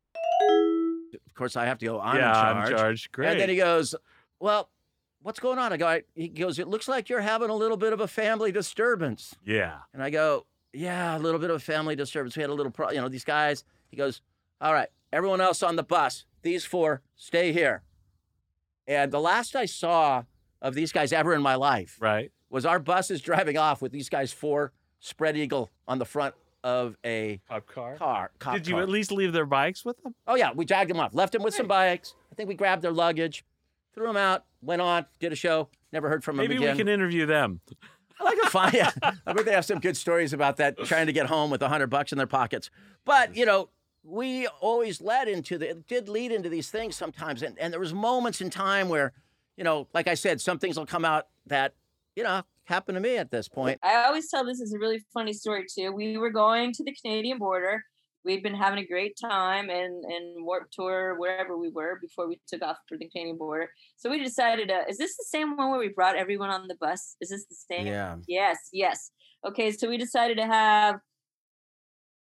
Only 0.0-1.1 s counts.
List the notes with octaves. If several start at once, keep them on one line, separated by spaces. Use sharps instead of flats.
E5
F5
F#5
G#4
E4